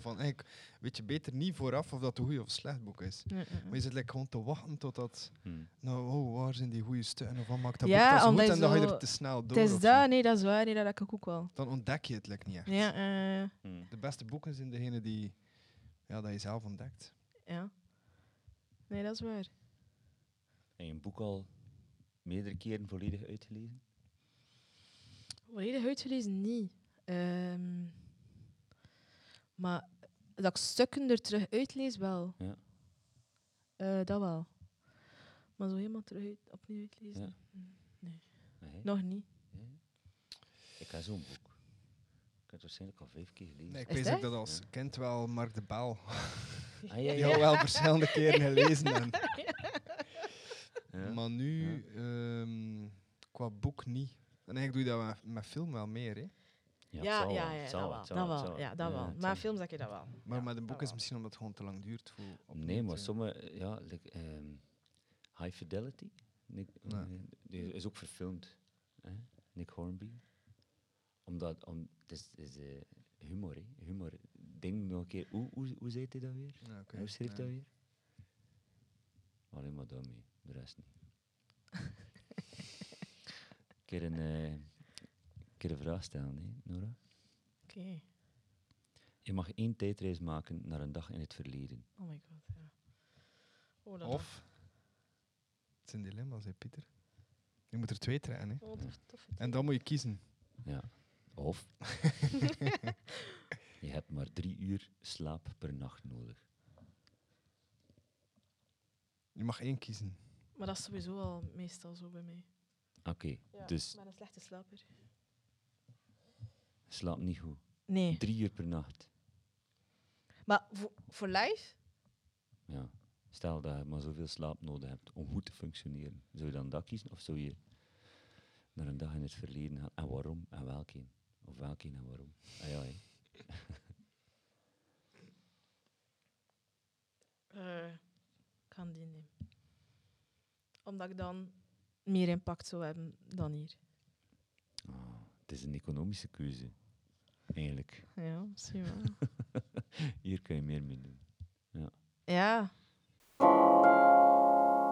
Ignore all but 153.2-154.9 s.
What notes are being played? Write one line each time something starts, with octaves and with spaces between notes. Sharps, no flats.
E3 F3 G#3 C#4
F5